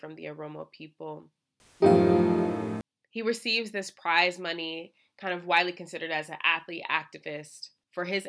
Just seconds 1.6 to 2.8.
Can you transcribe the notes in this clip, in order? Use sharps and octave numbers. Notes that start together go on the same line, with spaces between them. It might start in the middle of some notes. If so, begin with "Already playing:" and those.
F#2 A2 F3 D#4 G4 F5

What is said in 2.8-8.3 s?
He receives this prize money kind of widely considered as an athlete activist for his